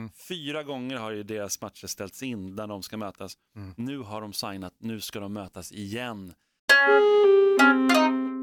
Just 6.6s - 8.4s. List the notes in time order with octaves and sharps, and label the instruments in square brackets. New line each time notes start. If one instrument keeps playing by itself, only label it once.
[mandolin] C#4
[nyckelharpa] G#4
G4
[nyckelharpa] C4 [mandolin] C#4
[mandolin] F4
D#4